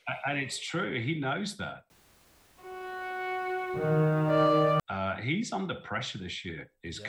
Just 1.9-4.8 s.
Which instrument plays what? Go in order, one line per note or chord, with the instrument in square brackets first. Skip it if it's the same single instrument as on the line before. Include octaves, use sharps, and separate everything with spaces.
[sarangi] F#4
[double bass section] D#3
[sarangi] D5